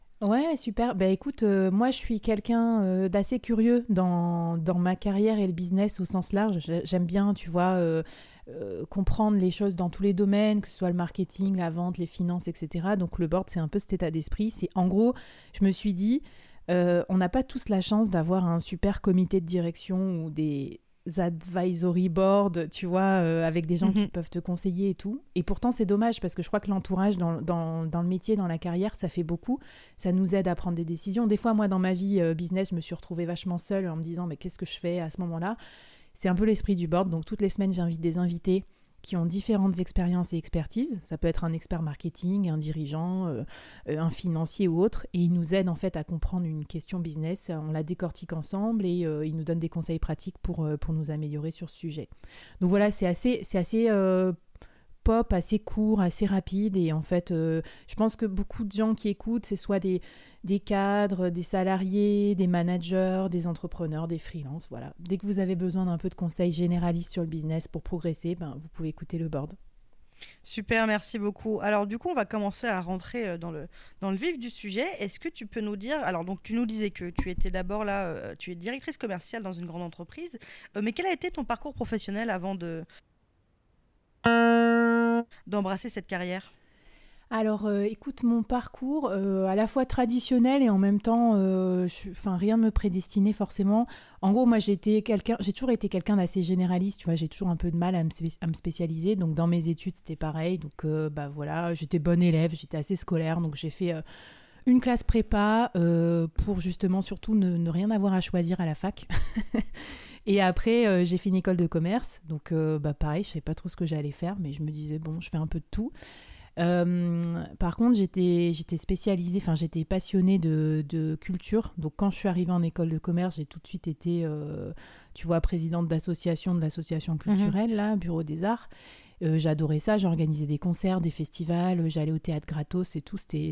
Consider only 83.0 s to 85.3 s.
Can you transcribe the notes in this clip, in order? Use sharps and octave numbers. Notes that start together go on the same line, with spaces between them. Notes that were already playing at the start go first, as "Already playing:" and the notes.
A#3